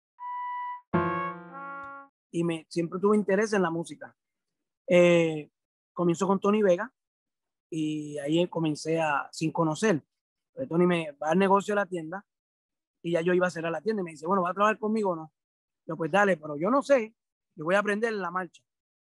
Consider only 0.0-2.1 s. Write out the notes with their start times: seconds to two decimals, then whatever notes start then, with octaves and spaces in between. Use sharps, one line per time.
0.20 B5
0.94 E3 F3 C#5
1.52 C#4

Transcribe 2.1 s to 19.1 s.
y me, siempre tuve interés en la música. Eh, comienzo con Tony Vega y ahí comencé a, sin conocer. Pues Tony me va al negocio de la tienda y ya yo iba a a la tienda y me dice, bueno, ¿va a trabajar conmigo o no? Yo, pues dale, pero yo no sé, yo voy a aprender en la marcha.